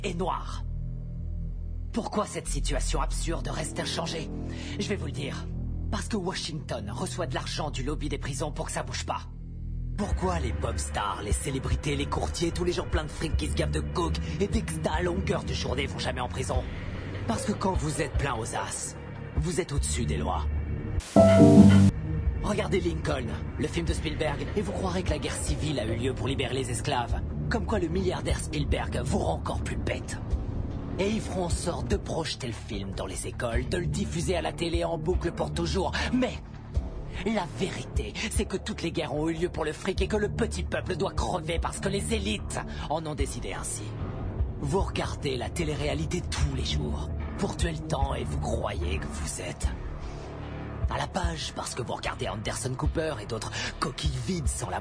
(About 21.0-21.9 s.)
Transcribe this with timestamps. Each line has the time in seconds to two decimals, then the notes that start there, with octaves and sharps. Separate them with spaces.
21.16 G2 E5
21.37 D3 G3 A#3
21.57 G2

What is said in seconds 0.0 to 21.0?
est noire. Pourquoi cette situation absurde reste inchangée? Je vais vous le dire. Parce que Washington reçoit de l'argent du lobby des prisons pour que ça bouge pas. Pourquoi les pop stars, les célébrités, les courtiers, tous les gens pleins de fric qui se gavent de coke et d'exta à longueur de journée vont jamais en prison? Parce que quand vous êtes plein aux as, vous êtes au-dessus des lois.